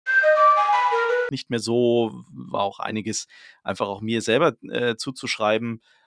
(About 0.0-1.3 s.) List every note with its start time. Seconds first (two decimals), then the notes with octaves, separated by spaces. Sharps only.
0.07 G6
0.23 D#5
0.36 D6
0.57 G#5
0.73 B5
0.91 A#4
1.09 B4